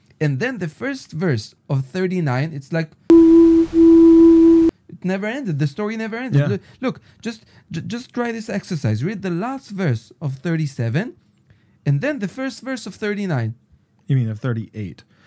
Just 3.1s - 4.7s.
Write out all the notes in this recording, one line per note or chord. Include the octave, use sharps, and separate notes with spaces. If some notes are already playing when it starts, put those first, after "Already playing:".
Already playing: E4
E4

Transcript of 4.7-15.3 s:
it never ended. The story never ended. Yeah. Look, just j- just try this exercise. Read the last verse of thirty seven, and then the first verse of thirty nine. You mean of 38.